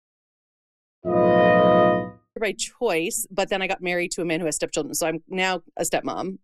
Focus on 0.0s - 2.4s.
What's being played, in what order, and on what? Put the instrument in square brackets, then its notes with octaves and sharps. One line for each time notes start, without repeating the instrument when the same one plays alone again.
[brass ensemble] B1 F2 A2 F4 B4 D#5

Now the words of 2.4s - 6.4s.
by choice, but then I got married to a man who has stepchildren, so I'm now a stepmom.